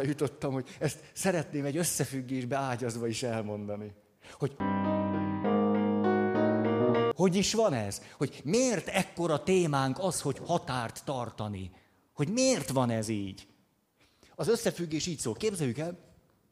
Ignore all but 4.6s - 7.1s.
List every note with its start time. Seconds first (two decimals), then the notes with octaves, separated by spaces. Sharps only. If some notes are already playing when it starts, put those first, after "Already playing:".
Already playing: G2 D#3 G3 C4
4.84 D#4
5.13 D#3
5.44 G#2 A#3
5.75 A#3
6.04 F#4
6.34 A2 D#4
6.65 A#3
6.80 B2
6.89 A#2
6.95 A#3